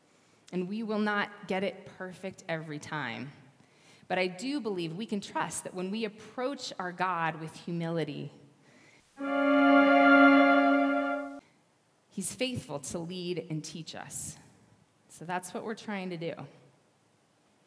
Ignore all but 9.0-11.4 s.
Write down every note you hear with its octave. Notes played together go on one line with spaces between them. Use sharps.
C#4 D5 F5